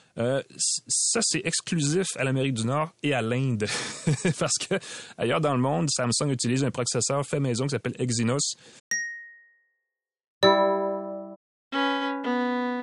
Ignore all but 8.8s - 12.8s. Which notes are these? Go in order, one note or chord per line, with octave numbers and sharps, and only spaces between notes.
A#6
G3 E4 D5
C#4 B4
B3